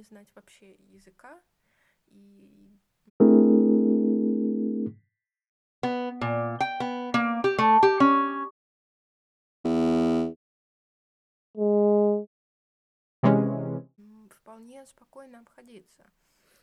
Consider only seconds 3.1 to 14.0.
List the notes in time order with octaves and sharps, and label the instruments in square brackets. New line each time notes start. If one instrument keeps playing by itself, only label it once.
[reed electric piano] A3 C4 D4 E4 G#4 A#4
[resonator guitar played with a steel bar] B3
A#2
G5
B3
A#3
G4
A3
G4
C#4
[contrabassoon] E2
[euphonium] G#3
[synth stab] C3 E3 G#3 C#4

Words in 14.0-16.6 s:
вполне спокойно обходиться.